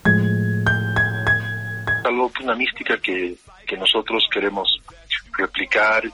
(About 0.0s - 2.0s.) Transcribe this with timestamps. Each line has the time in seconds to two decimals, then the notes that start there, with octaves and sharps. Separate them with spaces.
0.05 A2 F3 G#3 G#6
0.67 G6
0.96 G#6
1.27 G#6
1.87 G#6